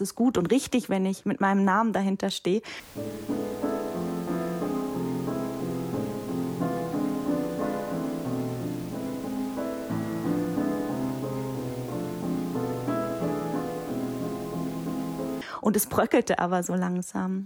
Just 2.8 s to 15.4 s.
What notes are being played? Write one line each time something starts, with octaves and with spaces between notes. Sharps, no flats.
A2 G#3 D4 A4 D5
D3 G#3 B3 E4 A4
G#3 B3 E4 A4 D5
F3 A3 C4
F3 B3 E4
D3 G#3 C4 G#4
C3 F3 A3
G#3 C4 E4 B4
C3 F3 B3 E4 G#4
A2 G#3 D4 A4 C5
C3 F3 A3 C4 G#4
E3 G#3 B3 F4
D3 G#3 C4
D3 F3 B3 D4
G#3 D4 F4 B4
E3 A3 C4 E4
B2 A3 C4
D3 F3 A3
G#3 C4 E4 B4
G#3 C4 G#4
A3 E4 B4 D5
A2 E3 A3 E4
D3 F3 B3 D4
D3 G#3 B3 E4
C3 G#3 C4 E4
C3 G#3 C4 G#4 C5
B2 B3 E4
F3 A3 D4 F4
D3 F3 G#3 C4
B2 B3 F4 A4
G#3 B3 E4
E3 A3 D4 G#4 D5
B3 F4 B4
B2 G#3 C4 E4
E3 G#3 C4 F4
E3 G#3 C4 F4
E3 G#3 C4 F4 G#4
A3 C4 E4 G#4 C5